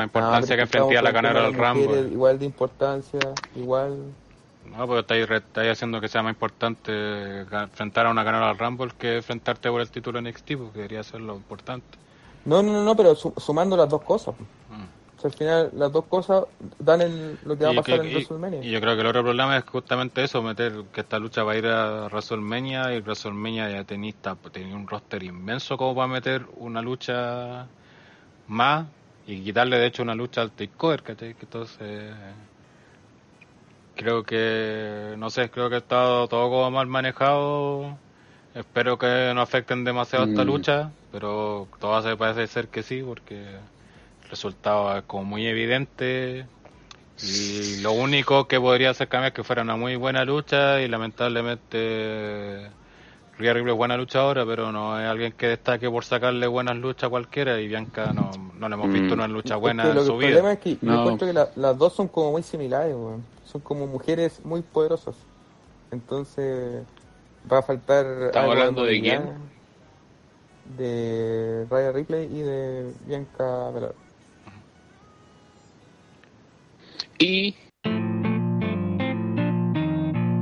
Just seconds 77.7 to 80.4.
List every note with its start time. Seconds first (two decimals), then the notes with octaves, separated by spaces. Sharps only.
77.85 A2 F3 A3
78.23 A#2 F3 A3
78.61 G2 F3 A3
79.00 A2 F3 C4
79.38 A#2 F3 D4
79.75 F2 D#3 D#4
80.14 A#2 F3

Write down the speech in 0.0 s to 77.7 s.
más importancia Ah, que enfrentía a la ganadora del Rumble. Igual de importancia, igual. No, porque estáis, estáis haciendo que sea más importante enfrentar a una ganadora del Rumble que enfrentarte por el título NXT, porque debería ser lo importante. No, no, no, pero su- sumando las dos cosas. pues. Mm. O sea, al final las dos cosas dan el, lo que va a pasar que- en y- WrestleMania. y yo creo que el otro problema es justamente eso, meter que esta lucha va a ir a WrestleMania y WrestleMania ya tenista, tenía un roster inmenso como para meter una lucha más y quitarle de hecho una lucha al takeover, ¿cachai? Que entonces creo que, no sé, creo que ha estado todo como mal manejado. Espero que no afecten demasiado esta Mm. lucha, pero todo se parece ser que sí, porque el resultado es como muy evidente. Y lo único que podría hacer cambiar es que fuera una muy buena lucha y lamentablemente Rhea Ripley es buena luchadora, pero no es alguien que destaque por sacarle buenas luchas a cualquiera y Bianca no, no le hemos visto Mm. una lucha Es buena que en su el vida. problema es que yo encuentro que la- las dos son como muy similares, weón. Son como mujeres muy poderosas. Entonces, va a faltar. ¿Estamos hablando de quién? De Raya Ripley y de Bianca Belair. Y,